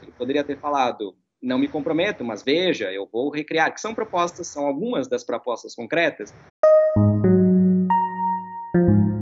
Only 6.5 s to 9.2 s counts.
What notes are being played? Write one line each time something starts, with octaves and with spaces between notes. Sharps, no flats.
D#5
G#2
F#3
A#5
F3
G#2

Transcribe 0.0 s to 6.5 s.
Ele poderia ter falado, não me comprometo, mas veja, eu vou recriar, que são propostas, são algumas das propostas concretas